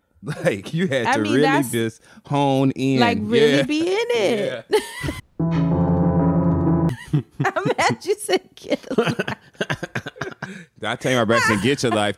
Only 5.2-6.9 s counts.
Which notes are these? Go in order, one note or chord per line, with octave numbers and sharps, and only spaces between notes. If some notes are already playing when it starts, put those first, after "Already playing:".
E3
C#3
F2
F2
E3
C#3
F2
F2
E3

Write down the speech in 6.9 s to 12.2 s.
I'm mad you said get a life. Not Tamar Braxton, get your life.